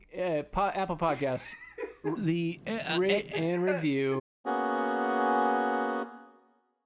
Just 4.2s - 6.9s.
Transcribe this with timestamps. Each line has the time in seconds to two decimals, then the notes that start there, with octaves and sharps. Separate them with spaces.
4.46 A#3 B3 C#4 F#4 G#4